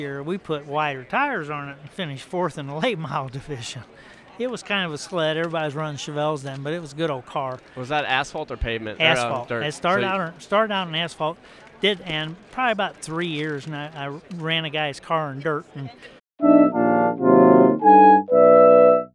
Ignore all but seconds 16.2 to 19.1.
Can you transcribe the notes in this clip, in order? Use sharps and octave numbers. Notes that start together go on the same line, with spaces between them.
B1 D4 D#4 E5
A#1 D#2 A#2 D4 F5 A5
D#2 C3 F#3 F4
G2 D#4 A4 G#5
B1 B4 D5 E5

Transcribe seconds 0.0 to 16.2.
year we put wider tires on it and finished fourth in the late model division. It was kind of a sled. Everybody was running Chevelles then, but it was a good old car. was that asphalt or pavement? Or, uh, Asphalt. dirt? it started So out on- started out in asphalt. Did and probably about three years, and I, I ran a guy's car in dirt and